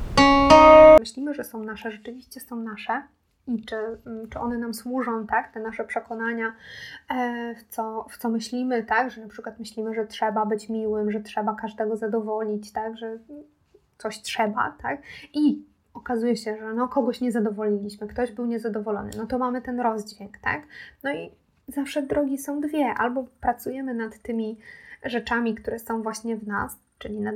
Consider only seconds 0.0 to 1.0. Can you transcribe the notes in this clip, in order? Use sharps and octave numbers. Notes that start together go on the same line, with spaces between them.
C#4
D#4